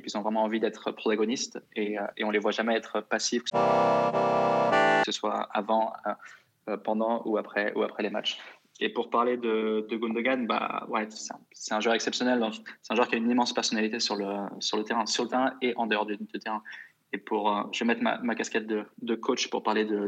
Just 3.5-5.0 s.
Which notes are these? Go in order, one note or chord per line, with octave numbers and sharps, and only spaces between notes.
C3 E3 G3 A#3
C3 E3 G3 A#3
E3 A3 D4 G4 D5